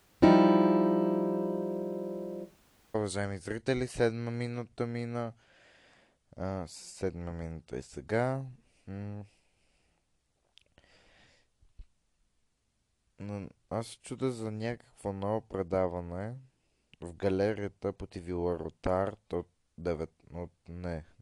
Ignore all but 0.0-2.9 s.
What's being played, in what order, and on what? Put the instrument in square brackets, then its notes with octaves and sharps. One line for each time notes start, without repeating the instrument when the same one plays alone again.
[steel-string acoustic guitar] F3 G3 D#4 E4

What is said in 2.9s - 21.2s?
уважаеми зрители, седма минута мина. А, седма минута е сега. Но аз се чуда за някакво ново предаване в галерията по TV World от 9, от не,